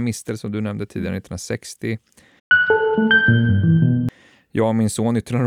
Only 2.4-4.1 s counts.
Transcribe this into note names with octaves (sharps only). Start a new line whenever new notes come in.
F#6
A4
A3
G6
A#2
G2
E3
B2